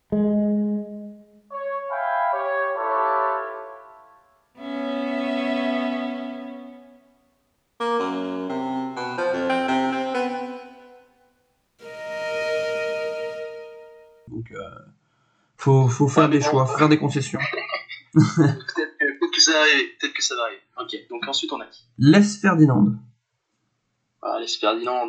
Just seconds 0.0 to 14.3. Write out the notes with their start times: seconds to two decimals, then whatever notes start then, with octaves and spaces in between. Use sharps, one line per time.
0.12 G#3
1.52 C#5
1.91 E5 F5 G5 G#5 B5
2.33 G4 C#5
2.76 E4 F4 G4 A4 B4 C#5
4.60 B3 C#4 E5
7.80 A#3
7.99 F#2
8.49 C3
8.96 B2
9.18 F3
9.33 F2
9.49 C4
9.68 C3
9.92 C4
10.14 B3
11.84 A#4 D#5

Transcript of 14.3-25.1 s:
Donc euh, faut, faut faire Ouais, des choix, faut faire des concessions. Peut-être que, ça va arriver. Peut-être que ça va arriver. Ok, donc ensuite, on a qui? Les Ferdinand. ah, Les Ferdinand.